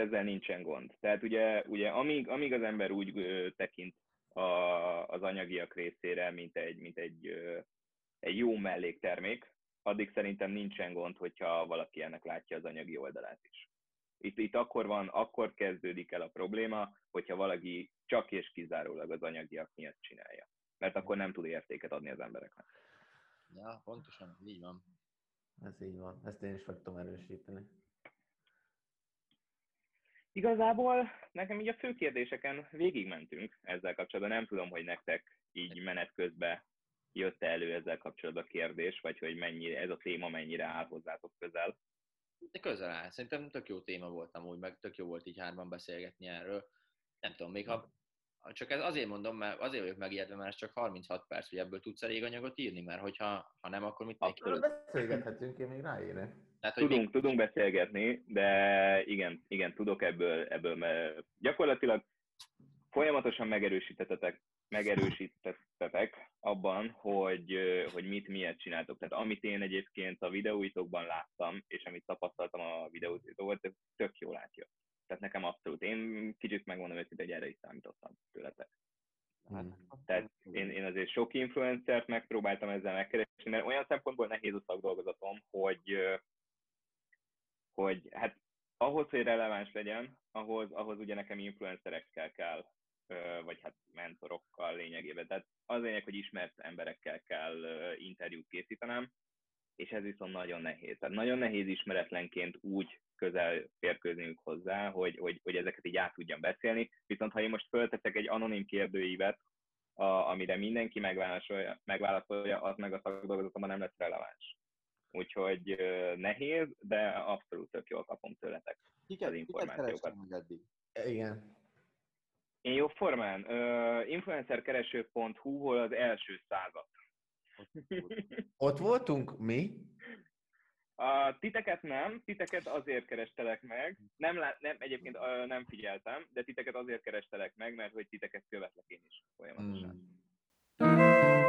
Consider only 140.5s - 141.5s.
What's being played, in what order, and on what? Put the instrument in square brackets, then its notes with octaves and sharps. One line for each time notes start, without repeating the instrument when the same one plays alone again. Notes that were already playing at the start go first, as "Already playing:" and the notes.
[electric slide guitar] E3 A#3 [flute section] D#4
[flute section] C5 E5
[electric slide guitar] D3